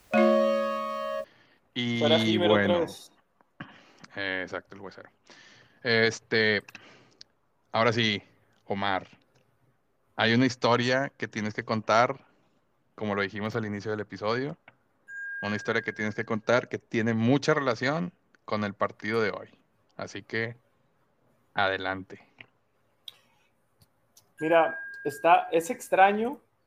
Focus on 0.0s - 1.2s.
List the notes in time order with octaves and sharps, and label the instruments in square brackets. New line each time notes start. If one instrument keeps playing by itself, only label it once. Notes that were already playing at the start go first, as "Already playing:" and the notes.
[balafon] A3 F4 [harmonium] C#5 D#5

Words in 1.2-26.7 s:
Y bueno, eh, exacto, el huesero. Este, ahora sí, Omar, hay una historia que tienes que contar, como lo dijimos al inicio del episodio, una historia que tienes que contar que tiene mucha relación con el partido de hoy. Así que, adelante. Mira, está, es extraño.